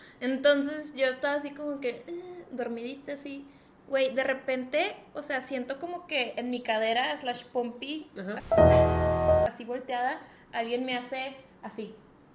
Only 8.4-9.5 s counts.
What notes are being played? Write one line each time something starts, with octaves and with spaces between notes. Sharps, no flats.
E5
E2 B2 D#5
D#5